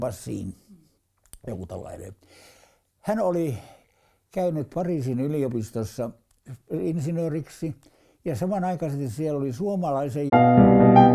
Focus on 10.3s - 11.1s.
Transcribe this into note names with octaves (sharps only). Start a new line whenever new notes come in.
B2 F5
C2
B2
G5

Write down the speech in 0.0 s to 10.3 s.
Passiin, joku tällainen. Hän oli käynyt Pariisin yliopistossa insinööriksi ja samanaikaisesti siellä oli suomalaisen